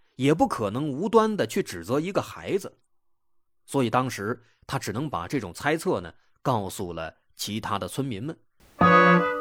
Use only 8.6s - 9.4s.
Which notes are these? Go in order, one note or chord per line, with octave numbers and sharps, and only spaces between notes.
F3 D4 B4 C#5 D#6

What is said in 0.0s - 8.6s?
也不可能无端的去指责一个孩子，所以当时他只能把这种猜测呢告诉了其他的村民们，